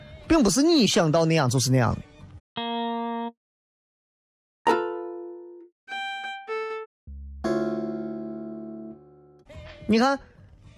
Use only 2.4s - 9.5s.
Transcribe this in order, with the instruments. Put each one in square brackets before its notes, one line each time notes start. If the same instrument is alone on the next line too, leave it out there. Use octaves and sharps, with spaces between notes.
[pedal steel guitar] A#3
[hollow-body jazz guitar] F4 A4 B4 A#5
[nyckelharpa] G5
A4
[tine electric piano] C#2
[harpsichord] D2 F4 C#5 [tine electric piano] A3 E4 E5